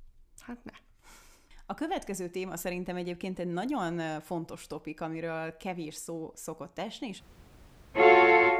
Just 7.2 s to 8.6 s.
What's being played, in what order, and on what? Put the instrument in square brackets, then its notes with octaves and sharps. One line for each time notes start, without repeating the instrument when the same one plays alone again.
[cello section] F4 F#4 A4 C#5 F5